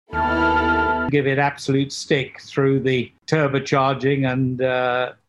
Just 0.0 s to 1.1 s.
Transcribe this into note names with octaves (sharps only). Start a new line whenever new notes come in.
D#2 B3 E4 A4 A5 F6